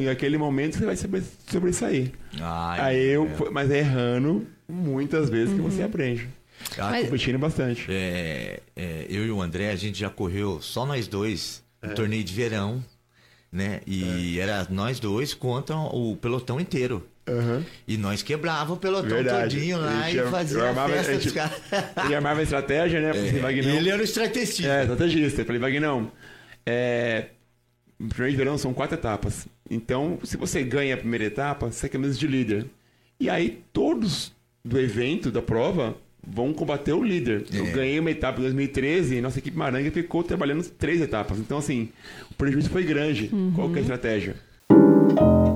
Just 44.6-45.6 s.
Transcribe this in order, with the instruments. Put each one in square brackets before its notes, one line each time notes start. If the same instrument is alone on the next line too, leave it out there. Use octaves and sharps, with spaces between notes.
[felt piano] D#3 E3 G3 G#3 C#4 D4
F1 D#5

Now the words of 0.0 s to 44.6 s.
E aquele momento você vai saber sobressair. Ai, Aí eu, é. mas é errando muitas vezes que Uhum. você aprende. Ah, Mas- Competindo bastante. É, é, eu e o André, a gente já correu só nós dois, É. um torneio de verão, né? E era nós dois contra o pelotão inteiro. Aham. E nós quebrava o pelotão Verdade. todinho lá gente e ar- fazia eu a armava- festa a dos gente- caras. Ele armava a estratégia, né? Falei, Vagnão. Ele era o estrategista. É, estrategista. Eu falei, Vagnão, é... primeiro de verão são quatro etapas. Então, se você ganha a primeira etapa, você é camisa de líder. E aí, todos do evento, da prova, vão combater o líder. Eu É. ganhei uma etapa em 2013 e nossa equipe Maranga ficou trabalhando três etapas. Então, assim, o prejuízo foi grande. Qual que é a estratégia?